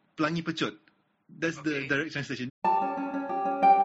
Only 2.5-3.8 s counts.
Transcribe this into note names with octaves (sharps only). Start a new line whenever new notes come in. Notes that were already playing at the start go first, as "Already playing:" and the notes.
G4 A5
C#4
C#4
C#4
G4
C#4
G4 G5